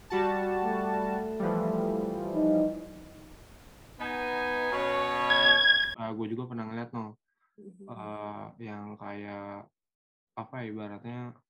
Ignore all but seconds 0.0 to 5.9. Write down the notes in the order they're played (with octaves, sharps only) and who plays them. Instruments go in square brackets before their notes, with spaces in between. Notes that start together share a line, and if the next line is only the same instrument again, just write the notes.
[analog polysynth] G3 F#4 A5
[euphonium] A3
[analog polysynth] E3 F3 G3
[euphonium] D#4
[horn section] B3 D#4 G#5
B2 C#4 C#5
[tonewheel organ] G#6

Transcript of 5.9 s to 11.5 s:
ah, gue juga pernah ngeliat no uh, yang kayak apa ya, ibaratnya